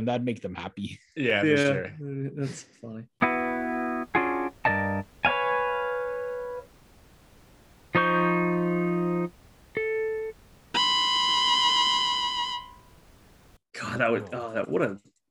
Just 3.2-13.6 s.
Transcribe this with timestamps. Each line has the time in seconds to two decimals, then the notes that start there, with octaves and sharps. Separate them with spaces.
3.22 B3 E4 F#4 B4
4.15 C#4 D4 F4 F#4 G#4
4.65 G2 E3 A#4 D5 D#5 A5
5.25 B4 C#5 F5 G#5
7.95 F3 D#4 C5 C#6 G6
9.77 A4
10.74 B5 C6